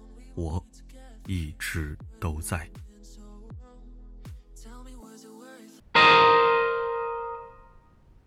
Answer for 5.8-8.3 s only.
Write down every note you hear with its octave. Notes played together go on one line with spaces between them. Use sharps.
A#4 C5 D#5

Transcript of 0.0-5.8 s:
我一直都在。